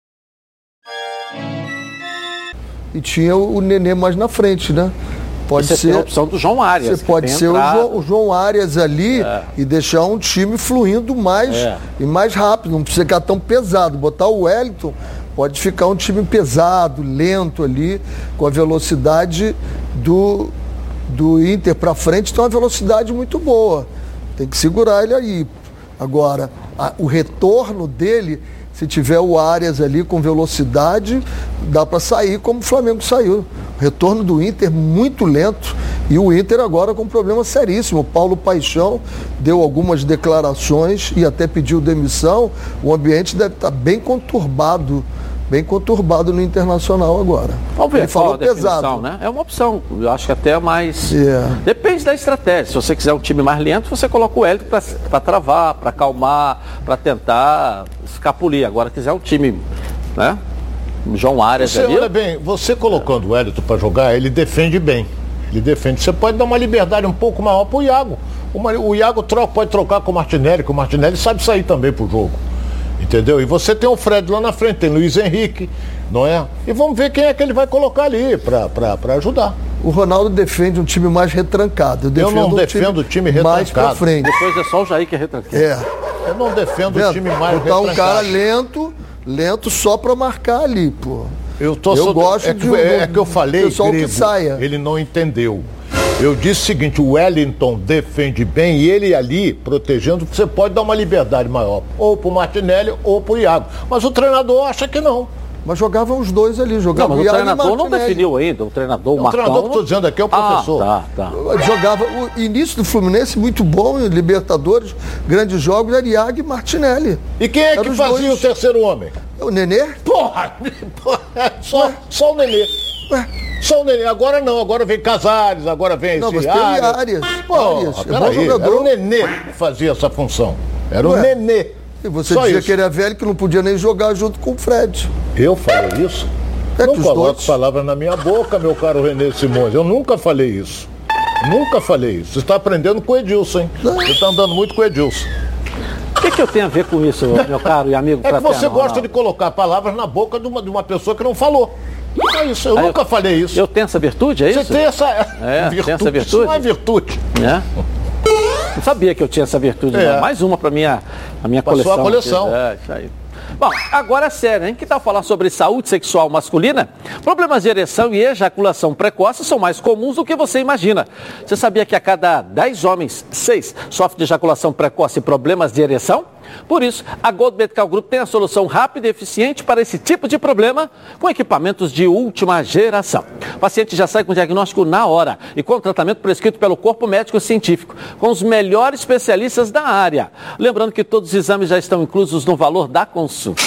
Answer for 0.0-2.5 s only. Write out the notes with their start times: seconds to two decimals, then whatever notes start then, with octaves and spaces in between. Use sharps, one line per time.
0.87 A#4 D5 F5 G5 G#6
1.32 A2 D3 E3 C#4 E4
1.67 E6 B6
2.01 F4 A6 A#6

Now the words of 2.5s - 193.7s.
E tinha o Nenê mais na frente, né? Pode Você ser a opção do João Arias. Você pode ser o. João, o João Arias ali É. e deixar um time fluindo mais É. e mais rápido. Não precisa ficar tão pesado. Botar o Wellington pode ficar um time pesado, lento ali, com a velocidade do, do Inter para frente, tem uma velocidade muito boa. Tem que segurar ele aí. Agora, a- o retorno dele, se tiver o Arias ali com velocidade, dá para sair como o Flamengo saiu. Retorno do Inter muito lento e o Inter agora com um problema seríssimo. O Paulo Paixão deu algumas declarações e até pediu demissão. O ambiente deve estar bem conturbado, bem conturbado no Internacional agora. Vamos ver Ele falou pesado. né? É uma opção. Eu acho que até mais. É. Depende da estratégia. Se você quiser um time mais lento, você coloca o Hélio para travar, para acalmar, para tentar escapulir. Agora, quiser um time, né? João Arias Você ali. olha bem, você colocando o Wellington para jogar, ele defende bem. Ele defende. Você pode dar uma liberdade um pouco maior Iago. O, Ma- o Iago troca, pode trocar com o Martinelli, que o Martinelli sabe sair também pro jogo. Entendeu? E você tem o Fred lá na frente, tem Luiz Henrique, não é? E vamos ver quem é que ele vai colocar ali para ajudar. O Ronaldo defende um time mais retrancado. Eu, defendo não um defendo o time mais pra retrancado. frente. Depois é só o Jair que é retranqueiro. É. Eu não defendo o time mais Botar um retrancado. cara lento, lento só pra marcar ali, pô. Eu, tô Eu só- gosto é de que, um- é que eu falei pessoal que grego, saia. ele não entendeu. Eu disse o seguinte, o Wellington defende bem e ele ali, protegendo, você pode dar uma liberdade maior, ou pro Martinelli ou pro Iago. Mas o treinador acha que não. Mas jogavam os dois ali, Não, jogavam mas o Iago e treinador não definiu ainda. O treinador, o O Marcão. treinador que eu tô dizendo aqui é o professor. Ah, tá, tá. Jogava o início do Fluminense muito bom em Libertadores, grandes jogos, era Iago e Martinelli. E quem é Eram que fazia dois. o terceiro homem? O Nenê? Porra! só, só o Nenê. Só o Nenê. Agora não, agora vem Casares, agora vem Não, esse mas tem Arias. Pô, Arias, é bom peraí, jogador. era o Nenê que fazia essa função. Era o Ué, Nenê. E você Só dizia isso. que ele é velho que não podia nem jogar junto com o Fred. Eu falei isso? É não coloque dois- palavras na minha boca, meu caro Renê Simões. Eu nunca falei isso. Nunca falei isso. Você está aprendendo com o Edilson, hein? Você está andando muito com o Edilson. O que, que eu tenho a ver com isso, meu caro e amigo É que você gosta Ronaldo? de colocar palavras na boca de uma, de uma pessoa que não falou. É isso, eu Ah, nunca falei isso. Eu tenho essa virtude, é Você isso? tem essa É, tem essa virtude? Isso não é virtude. né? Não sabia que eu tinha essa virtude, É. não. Mais uma para minha, a minha Pra sua coleção. coleção. É, isso aí. Bom, agora é sério, hein? Que tal falar sobre saúde sexual masculina? Problemas de ereção e ejaculação precoce são mais comuns do que você imagina. Você sabia que a cada 10 homens, 6 sofrem de ejaculação precoce e problemas de ereção? Por isso, a Gold Medical Group tem a solução rápida e eficiente para esse tipo de problema com equipamentos de última geração. O paciente já sai com diagnóstico na hora e com o tratamento prescrito pelo corpo médico científico, com os melhores especialistas da área. Lembrando que todos os exames já estão inclusos no valor da consulta.